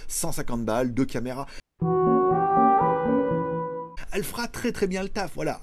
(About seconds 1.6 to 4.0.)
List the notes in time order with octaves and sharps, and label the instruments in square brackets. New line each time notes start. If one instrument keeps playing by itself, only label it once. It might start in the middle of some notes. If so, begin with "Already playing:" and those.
[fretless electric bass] E3 [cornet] F#4
[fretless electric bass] A#3 C#4
[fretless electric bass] E3 [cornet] G4
[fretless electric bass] A#3 C#4
[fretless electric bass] E3 [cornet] B4
[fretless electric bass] A#3 C#4
E3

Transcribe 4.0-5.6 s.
Elle fera très très bien le taf. Voilà.